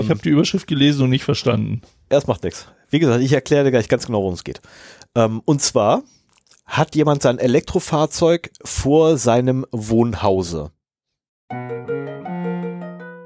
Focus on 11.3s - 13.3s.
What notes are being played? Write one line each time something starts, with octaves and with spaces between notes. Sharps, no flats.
B2 F#5
A#4
C#3 A#4
D#5
F3 F#5
A#4
A#4
D#5
B4